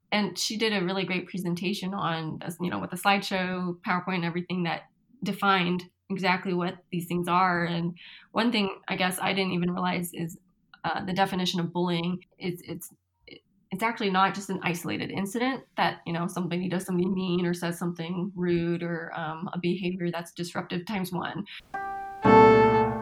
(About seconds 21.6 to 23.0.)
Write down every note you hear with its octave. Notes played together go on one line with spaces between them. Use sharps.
G4
C2 A#2 A3 A4